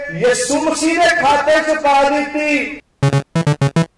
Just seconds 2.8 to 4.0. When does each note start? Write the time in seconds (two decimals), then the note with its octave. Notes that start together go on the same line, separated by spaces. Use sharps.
3.03 C#3
3.13 C#3
3.35 E3
3.47 D3
3.61 C#3
3.76 E3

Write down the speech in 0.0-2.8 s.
यसु मसीह ने खाते च पा दी